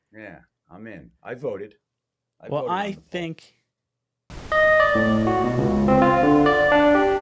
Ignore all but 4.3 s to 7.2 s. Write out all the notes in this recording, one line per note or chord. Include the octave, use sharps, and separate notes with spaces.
D#5
D5
A2
F#4
B2
C#2
C4
F4
D3
D5
D4
G4